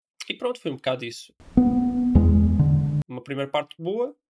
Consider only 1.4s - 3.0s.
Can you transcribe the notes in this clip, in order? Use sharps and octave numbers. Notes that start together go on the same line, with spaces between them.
B3
E2 G#3
D3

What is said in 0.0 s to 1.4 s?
E pronto, foi um bocado isso.